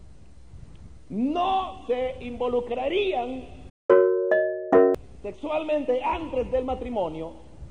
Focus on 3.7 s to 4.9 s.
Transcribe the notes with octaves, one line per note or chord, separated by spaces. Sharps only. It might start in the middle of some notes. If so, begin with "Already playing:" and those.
F#4 A#4 C#5
D#5
C#4 F#4 A#4 C#5 E5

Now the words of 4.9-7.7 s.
sexualmente antes del matrimonio